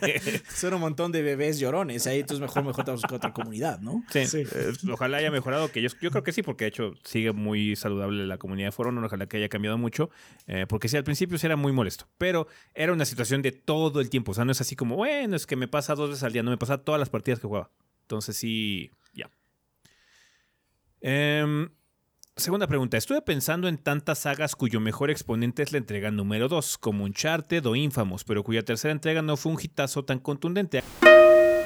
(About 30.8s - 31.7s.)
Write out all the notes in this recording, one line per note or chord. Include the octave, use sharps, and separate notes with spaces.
F4 D#5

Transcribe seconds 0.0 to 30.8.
Son un montón de bebés llorones. Ahí entonces mejor, mejor te buscar otra comunidad, ¿no? Sí. Eh, ojalá haya mejorado, que yo, yo creo que sí, porque de hecho sigue muy saludable la comunidad de Foro, ojalá que haya cambiado mucho, eh, porque sí, al principio sí era muy molesto, pero era una situación de todo el tiempo, o sea, no es así como, bueno, es que me pasa dos veces al día, no me pasa todas las partidas que jugaba. Entonces sí, ya. Eh, Segunda pregunta. Estuve pensando en tantas sagas cuyo mejor exponente es la entrega número 2, como Uncharted o Infamous, pero cuya tercera entrega no fue un hitazo tan contundente.